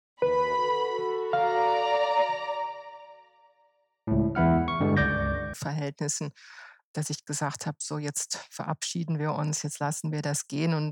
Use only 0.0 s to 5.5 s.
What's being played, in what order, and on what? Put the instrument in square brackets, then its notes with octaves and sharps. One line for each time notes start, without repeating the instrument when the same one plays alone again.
[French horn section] D#2 [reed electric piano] B4 [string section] B5
[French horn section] F#4 A4
[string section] D5 A#5 [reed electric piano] F5
[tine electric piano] C#2 A2
E2 E3 E4 F#5 F6
C#6
G2 D3 G3 G#3
C#2 D5 D6 G6 A#6